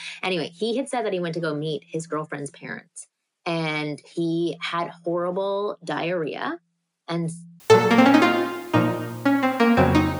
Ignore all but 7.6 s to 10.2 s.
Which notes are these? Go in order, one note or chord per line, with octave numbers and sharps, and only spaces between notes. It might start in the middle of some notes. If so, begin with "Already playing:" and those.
A#2 F#3 A4
A#3
C4
C#4
D#4
F4
A#2 F3 D#4
C#4
C4
A#3
F2 C#3 F#3 C4
D#4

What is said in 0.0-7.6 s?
Anyway, he had said that he went to go meet his girlfriend's parents and he had horrible diarrhea and